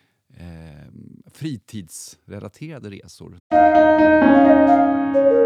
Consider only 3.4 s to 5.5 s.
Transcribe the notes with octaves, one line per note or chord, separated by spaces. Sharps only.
D#4 F5
D#4
D#4
C#4
F5
D#4 D#5
F5
C#5
A#4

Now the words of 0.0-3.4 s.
eh, fritidsrelaterade resor.